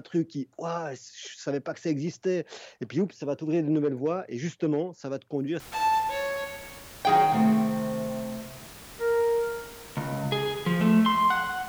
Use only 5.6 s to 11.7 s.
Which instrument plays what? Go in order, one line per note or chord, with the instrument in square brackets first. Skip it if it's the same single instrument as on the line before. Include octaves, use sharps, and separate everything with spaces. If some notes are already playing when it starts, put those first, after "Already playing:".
[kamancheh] A5
C#5
[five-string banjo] D#3 G#4 G5 [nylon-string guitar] F#3 F#5
[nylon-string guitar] C3 A3 C4
[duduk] A#4
[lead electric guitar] C#2
G#4
F3
A3
C6
F#5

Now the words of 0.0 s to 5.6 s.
truc qui, ouais, je savais pas que ça existait. Et puis, oups, ça va t'ouvrir de nouvelles voies et justement, ça va te conduire